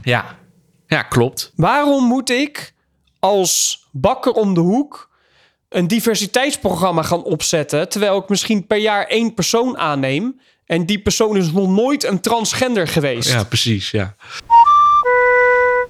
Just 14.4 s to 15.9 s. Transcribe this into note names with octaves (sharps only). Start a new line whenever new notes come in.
A#5
D6
B4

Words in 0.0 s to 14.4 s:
Ja, ja klopt. Waarom moet ik als bakker om de hoek een diversiteitsprogramma gaan opzetten, terwijl ik misschien per jaar één persoon aanneem en die persoon is nog nooit een transgender geweest? Ja, precies. Ja,